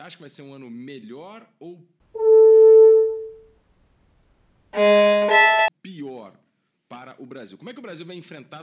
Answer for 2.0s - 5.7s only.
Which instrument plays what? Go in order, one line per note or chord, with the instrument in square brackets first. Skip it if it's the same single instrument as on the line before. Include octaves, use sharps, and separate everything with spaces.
[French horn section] A4
[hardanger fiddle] G#3
E5 A5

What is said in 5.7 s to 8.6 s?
pior para o Brasil? Como é que o Brasil vai enfrentar